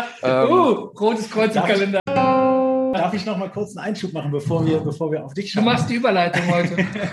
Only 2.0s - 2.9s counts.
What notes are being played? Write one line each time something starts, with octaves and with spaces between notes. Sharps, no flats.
C#4
C4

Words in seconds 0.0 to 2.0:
Ähm, uh, rotes Kreuz im Kalender.